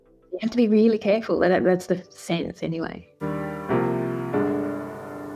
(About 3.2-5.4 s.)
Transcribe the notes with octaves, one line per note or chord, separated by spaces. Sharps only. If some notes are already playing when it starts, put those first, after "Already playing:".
Already playing: D#2 D#3 G3 D4
C2 C3 F3 A#3
G1 G2 D3 G#3 D4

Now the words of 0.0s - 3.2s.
You have to be really careful. That, that's the sense, anyway.